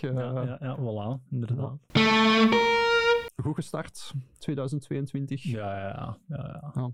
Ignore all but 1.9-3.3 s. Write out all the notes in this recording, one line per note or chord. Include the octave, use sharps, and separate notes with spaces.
A3
A#4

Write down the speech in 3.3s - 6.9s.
Goed gestart, 2022. Ja, ja, ja. ja, ja.